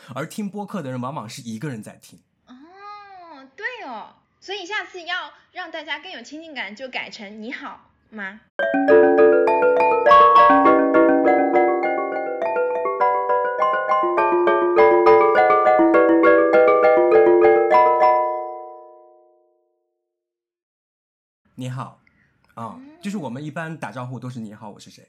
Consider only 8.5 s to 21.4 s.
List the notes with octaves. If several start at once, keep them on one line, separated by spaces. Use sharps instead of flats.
C#5 E5
C#4
F4 A4 D5
C#4
F4 A4 D5
B4
E5 A5
B4
E5 A5
A#4
D5 F5 A#5 C#6
A#4
D5 F5 A#5 C#6
C#4
E4 G4 B4 D#5
C#4
E4 G4 B4 D#5
C#4
F4 A#4 D5 F#5
C#4
F4 A#4 D5 F#5
G4
C5 D#5 G5
G4
C5 D#5 G5
B4
E5 A5
B4
E5 A5
G4
B4 D5 F#5 B5
G4
B4 D5 F#5 B5
C5
D#5 G5 C6
C5
D#5 G5 C6
F4
G#4 C#5 E5 A5
F4
G#4 C#5 E5 A5
F4
A4 D5 G5 B5
F4
A4 D5 G5 B5
G#4
C5 D#5 F#5
G#4
C5 D#5 F#5
E4
G4 B4 D5
E4
G4 B4 D5
G#4
B4 D#5 G5
G#4
B4 D#5 G5
F4
A4 D5 G5
F4
A4 D5 G5
A#4
D#5 F#5 B5
A#4
D#5 F#5 B5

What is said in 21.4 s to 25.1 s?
你好。啊，就是我们一般打招呼都是你好，我是谁？